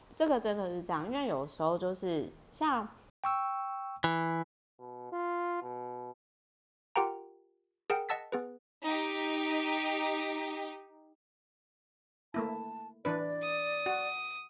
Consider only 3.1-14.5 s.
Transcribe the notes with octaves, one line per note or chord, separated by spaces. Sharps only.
G5 C#6 E6
E3
B2
F4
B2
F4 G4 A#4 F#5 G5 A#5
G#4 A#4 F#5 G5
D#5 F#5 A5 E6 A6 B6
B3 G#4 B4
D#4 G4
A3 A#3 E4 A5
E3 D4 B4 D5
D#6
F#4